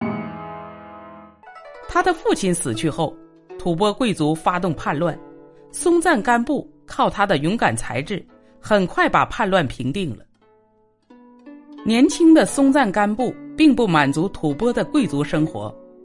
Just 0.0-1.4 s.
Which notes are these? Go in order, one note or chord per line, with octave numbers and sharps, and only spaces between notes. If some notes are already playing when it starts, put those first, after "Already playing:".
E2 G#2 G#3 C#7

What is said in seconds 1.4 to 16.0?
他的父亲死去后，吐蕃贵族发动叛乱，松赞干布靠他的勇敢才智。很快把叛乱平定了。年轻的松赞干布并不满足吐蕃的贵族生活，